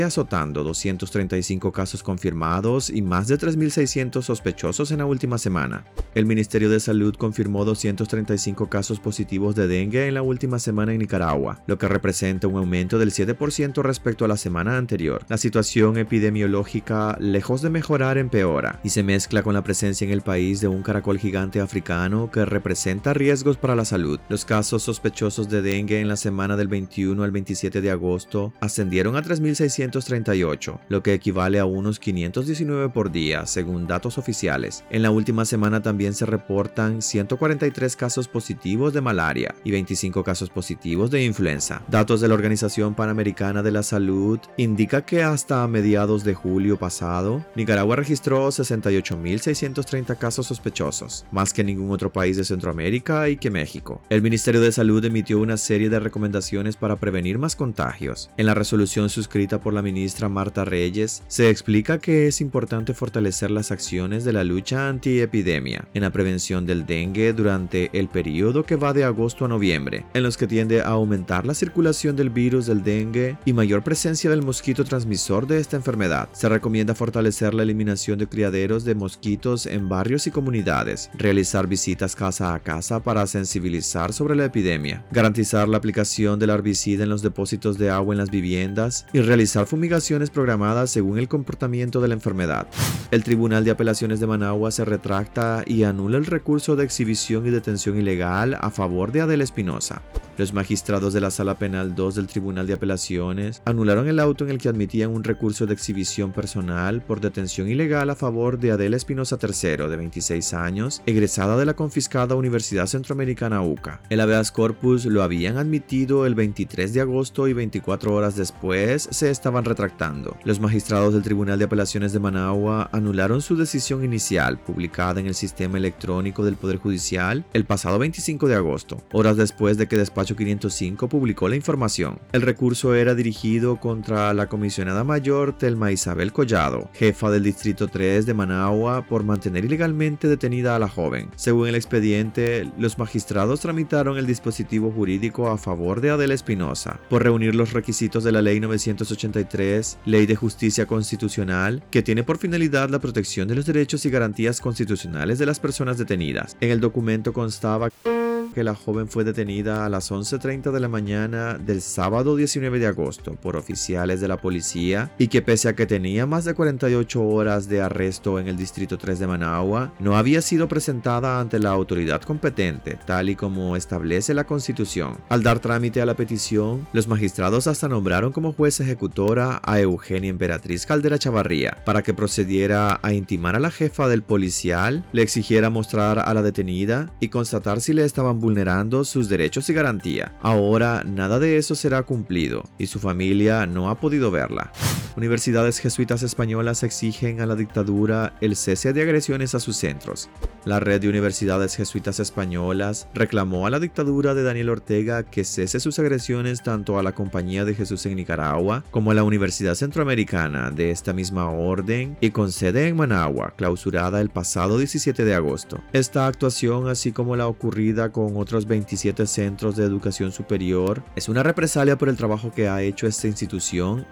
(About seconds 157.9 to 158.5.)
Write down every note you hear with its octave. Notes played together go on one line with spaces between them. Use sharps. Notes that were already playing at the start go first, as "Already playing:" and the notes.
A#3